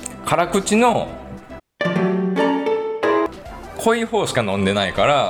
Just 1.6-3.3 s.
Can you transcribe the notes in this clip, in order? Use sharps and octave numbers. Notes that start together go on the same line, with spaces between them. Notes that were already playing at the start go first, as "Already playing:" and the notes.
F3 D5
F#3 A3 G4
C#4 A4 D5 A#5
A4
E4 G#4 A#4 C5 D5 E5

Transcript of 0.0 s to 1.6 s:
辛口の